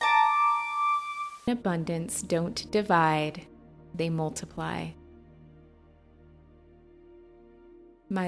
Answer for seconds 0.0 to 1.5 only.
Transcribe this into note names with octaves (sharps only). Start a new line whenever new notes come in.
A5 A#5 D6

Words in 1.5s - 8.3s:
abundance don't divide, they multiply. My